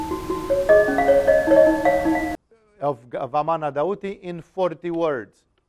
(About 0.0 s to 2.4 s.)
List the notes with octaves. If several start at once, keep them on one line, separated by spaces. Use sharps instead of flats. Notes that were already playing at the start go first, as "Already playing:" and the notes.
Already playing: D#4
F#4
F#4
C#5
G#4 D#5
C#4
F5
C#5
C#5 D#5
D#4 C#5
D#5
D#4
C#5 F5
D#4
F5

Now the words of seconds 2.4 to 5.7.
of Vamana Dauti in 40 words.